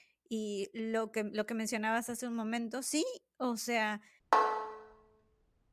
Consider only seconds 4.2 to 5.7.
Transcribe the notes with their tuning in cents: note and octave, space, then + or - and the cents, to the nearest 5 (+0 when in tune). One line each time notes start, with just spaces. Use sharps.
A3 -25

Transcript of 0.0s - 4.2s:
Y lo que, lo que mencionabas hace un momento, sí, o sea,